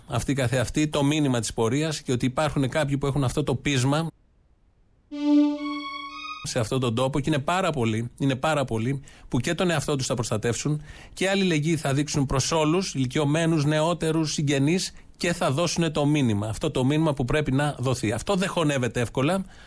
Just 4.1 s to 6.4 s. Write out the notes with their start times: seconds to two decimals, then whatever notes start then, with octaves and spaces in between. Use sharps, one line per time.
5.10 D4
5.55 C#6
6.07 D#6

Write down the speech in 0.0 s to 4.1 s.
Αυτή καθεαυτή, το μήνυμα της πορείας και ότι υπάρχουν κάποιοι που έχουν αυτό το πείσμα